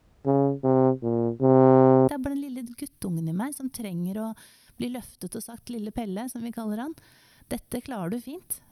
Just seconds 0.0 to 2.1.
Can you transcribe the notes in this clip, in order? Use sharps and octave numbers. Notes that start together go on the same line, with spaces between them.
C#3
C3
A#2
C3